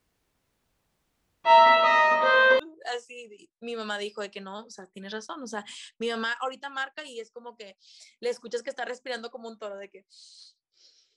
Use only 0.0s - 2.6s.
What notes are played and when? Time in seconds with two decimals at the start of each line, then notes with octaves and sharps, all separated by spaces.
1.46 E5 A#5
1.83 D#5
2.22 C5